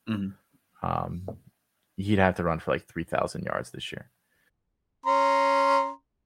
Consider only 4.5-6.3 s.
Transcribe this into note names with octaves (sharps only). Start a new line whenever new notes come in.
C#4 A#5 C6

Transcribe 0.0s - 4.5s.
Mm-hmm. Um, he'd have to run for like three thousand yards this year.